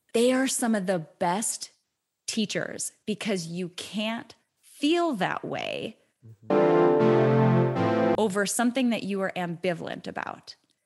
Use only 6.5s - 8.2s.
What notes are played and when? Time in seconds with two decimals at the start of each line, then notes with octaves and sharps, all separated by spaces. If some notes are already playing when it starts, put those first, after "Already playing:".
Already playing: D3 E3 G3 C4 F4
6.99 C3 F3 A3
7.75 A2 E3 F3 C4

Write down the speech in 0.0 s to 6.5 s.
They are some of the best teachers because you can't feel that way mm-hmm.